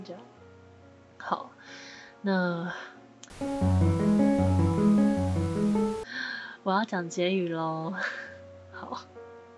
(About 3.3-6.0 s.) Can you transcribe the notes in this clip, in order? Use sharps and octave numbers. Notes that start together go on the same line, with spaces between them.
C#4
F#2
E3
G#3
C#4
F#2
E3
G#3
C#4
F#2
E3
G#3
A4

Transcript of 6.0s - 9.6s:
我要讲结语喽。好，